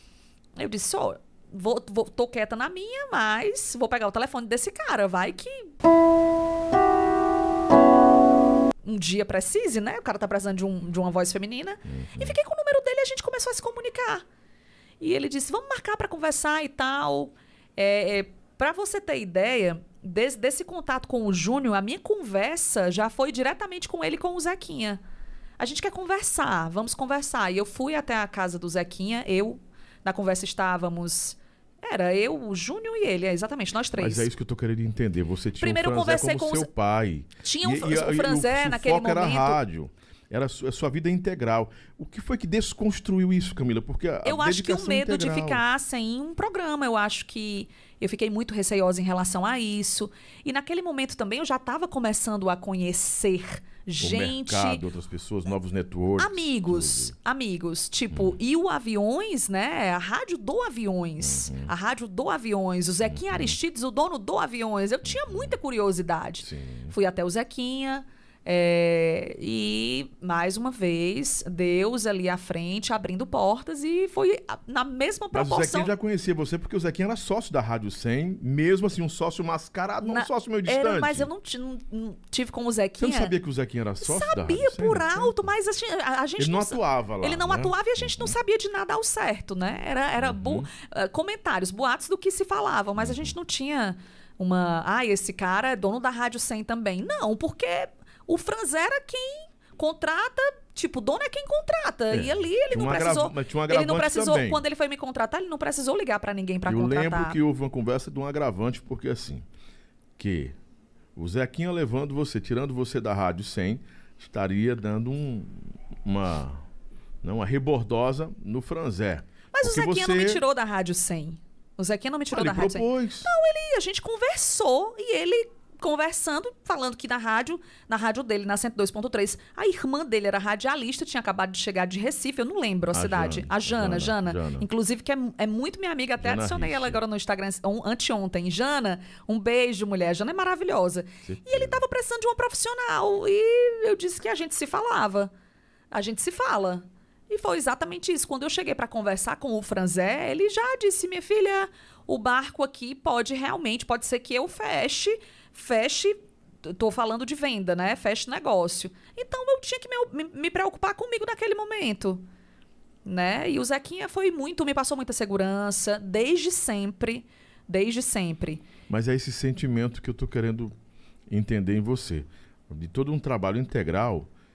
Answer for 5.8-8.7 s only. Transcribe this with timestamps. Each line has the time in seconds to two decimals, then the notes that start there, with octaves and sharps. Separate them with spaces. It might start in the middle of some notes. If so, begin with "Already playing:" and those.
5.84 E4
6.72 F#4 G4
7.70 B3 C#4 E4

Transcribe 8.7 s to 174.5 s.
um dia precise, né? O cara tá precisando de, um, de uma voz feminina. E fiquei com o número dele e a gente começou a se comunicar. E ele disse, vamos marcar para conversar e tal. É, é, para você ter ideia, des- desse contato com o Júnior, a minha conversa já foi diretamente com ele e com o Zequinha. A gente quer conversar, vamos conversar. E eu fui até a casa do Zequinha, eu, na conversa estávamos. Era eu, o Júnior e ele, é, exatamente, nós três. Mas é isso que eu tô querendo entender. Você tinha Primeiro o eu Franzé conversei com seu os- pai. Tinha o- o Franzé o naquele foco era momento. rádio. Era a sua, a sua vida integral. O que foi que desconstruiu isso, Camila? Porque a, Eu acho que o medo de integral- ficar sem um programa, eu acho que eu fiquei muito receosa em relação a isso. E naquele momento também eu já estava começando a conhecer O gente, mercado, outras pessoas, novos networks. amigos, tudo. amigos, tipo, e o Aviões, né? A rádio do Aviões, Uhum. a rádio do Aviões, o Zequinha Aristides, o dono do Aviões. Eu tinha muita curiosidade. Sim. Fui até o Zequinha. É, e mais uma vez, Deus ali à frente, abrindo portas, e foi na mesma Mas o proporção. Zequinha já conhecia você porque o Zequinha era sócio da Rádio 100, mesmo assim, um sócio mascarado, não um Na- sócio meio distante. Era, mas eu não, não- não tive com o Você Zequinha. não sabia que o Zequinha era sócio Sabia 100? por Não alto, mas assim, a, a gente Ele não sa- atuava lá, Ele não né? atuava e a gente não sabia de nada ao certo, né? Era, era bu- ah, comentários, boatos do que se falavam, mas a gente não tinha uma. Ah, esse cara é dono da Rádio 100 também. Não, porque o Franz era quem contrata. Tipo, o dono é quem contrata. É. E ali ele Tinha não precisou. mas tinha um ele não precisou. também. Quando ele foi me contratar, ele não precisou ligar pra ninguém pra Eu contratar. lembro que houve uma conversa de um agravante, porque assim, que o Zequinha levando você, tirando você da Rádio 100, estaria dando um, uma, não, uma rebordosa no franzé. Mas o Zequinha não você- me tirou da Rádio 100. O Zequinha não me tirou Ele da Rádio 100. propôs. Não, ele, a gente conversou e ele conversando, falando que na rádio, na rádio dele, na 102.3, a irmã dele era radialista, tinha acabado de chegar de Recife, eu não lembro a, A cidade. Jana, a Jana, Jana, Jana, Jana. Inclusive, que é, é muito minha amiga, até Jana adicionei ela Ricci. agora no Instagram on- anteontem. Jana, um beijo, mulher. Jana é maravilhosa. Certeza. E ele tava precisando de uma profissional. E eu disse que a gente se falava. A gente se fala. E foi exatamente isso. Quando eu cheguei para conversar com o Franzé, ele já disse: minha filha, o barco aqui pode realmente, pode ser que eu feche, feche. Tô falando de venda, né? Feche negócio. Então eu tinha que me, me- me preocupar comigo naquele momento. Né? E o Zequinha foi muito, me passou muita segurança, desde sempre. Desde sempre. Mas é esse sentimento que eu tô querendo entender em você. De todo um trabalho integral,